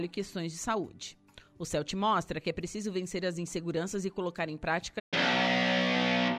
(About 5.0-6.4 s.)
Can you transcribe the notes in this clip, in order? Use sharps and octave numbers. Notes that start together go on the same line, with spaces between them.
B1 F#2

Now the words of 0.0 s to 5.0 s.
e questões de saúde. O céu te mostra que é preciso vencer as inseguranças e colocar em prática